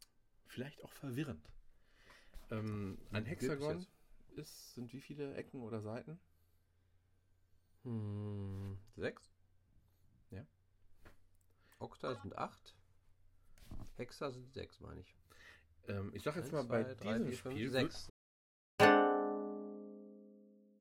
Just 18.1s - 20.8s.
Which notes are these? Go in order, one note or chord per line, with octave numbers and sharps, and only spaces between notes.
G#3 C4 D4 A4 F#5